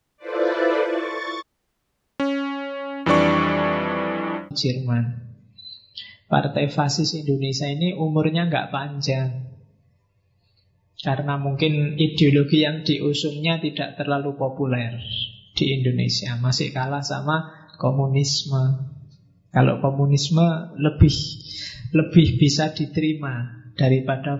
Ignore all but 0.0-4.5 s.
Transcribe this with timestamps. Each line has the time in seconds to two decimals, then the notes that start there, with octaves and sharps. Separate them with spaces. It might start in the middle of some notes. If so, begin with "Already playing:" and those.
0.17 E4 F4 A4 B4 C5 D5
0.86 C#6 A6
2.20 C#4
3.06 F2 E3 G3 D4 D5 C#6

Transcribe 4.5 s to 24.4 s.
Jerman Partai Fasis Indonesia ini umurnya nggak panjang karena mungkin ideologi yang diusungnya tidak terlalu populer di Indonesia. Masih kalah sama komunisme. Kalau komunisme lebih lebih bisa diterima daripada